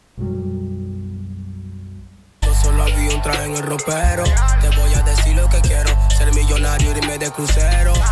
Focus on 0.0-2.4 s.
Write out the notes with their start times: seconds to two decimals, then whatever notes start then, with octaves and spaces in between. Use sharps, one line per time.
0.17 B1 F#2 F#3 G3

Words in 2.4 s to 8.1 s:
solo había un traje en el ropero. Te voy a decir lo que quiero, ser millonario, irme de crucero.